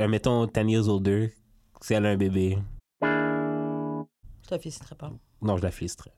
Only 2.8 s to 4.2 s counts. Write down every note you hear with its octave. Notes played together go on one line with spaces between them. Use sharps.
D#2 A#3 D4 E4 G#4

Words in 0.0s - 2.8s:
Euh, mettons, 10 years older, si elle a un bébé.